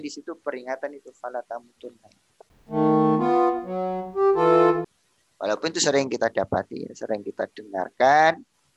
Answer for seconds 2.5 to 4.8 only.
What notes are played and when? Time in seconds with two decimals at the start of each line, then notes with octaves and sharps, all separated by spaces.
2.69 D#3 A3
3.18 B3 F4
3.63 F#3
4.15 G4
4.35 E3 F4 A4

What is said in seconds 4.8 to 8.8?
Walaupun itu sering kita dapati, sering kita dengarkan